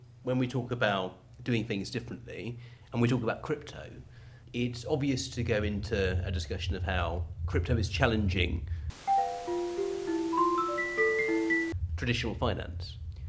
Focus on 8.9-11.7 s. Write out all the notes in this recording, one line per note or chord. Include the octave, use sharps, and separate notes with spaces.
G5
B4 F5
F4
G4
E4
B5
F4 C6
E6
D5
B6
A4 B6
C7
E4
B6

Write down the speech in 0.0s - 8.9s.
when we talk about doing things differently, and we talk about crypto, it's obvious to go into a discussion of how crypto is challenging